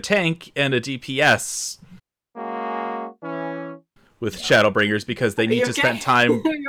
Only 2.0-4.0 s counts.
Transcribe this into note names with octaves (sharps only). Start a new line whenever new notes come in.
G#3 A#3 C#4 F#4
E3 C#4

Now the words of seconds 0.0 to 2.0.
a tank and a DPS